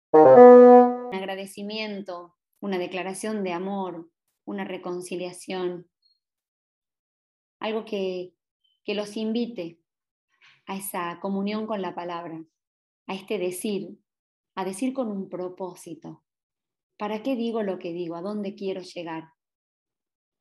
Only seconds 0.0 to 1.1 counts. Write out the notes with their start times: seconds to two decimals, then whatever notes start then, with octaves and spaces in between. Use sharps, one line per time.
0.14 D#3
0.25 C3
0.36 B3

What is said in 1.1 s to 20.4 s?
agradecimiento, una declaración de amor, una reconciliación, algo que, que los invite a esa comunión con la palabra, a este decir, a decir con un propósito. ¿Para qué digo lo que digo? ¿A dónde quiero llegar?